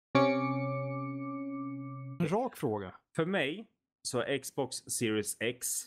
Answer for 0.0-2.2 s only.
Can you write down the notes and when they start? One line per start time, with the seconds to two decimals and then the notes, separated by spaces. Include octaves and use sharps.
0.15 C3 C#4 D6 C#7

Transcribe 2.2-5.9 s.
En rak fråga. För mig så är Xbox Series X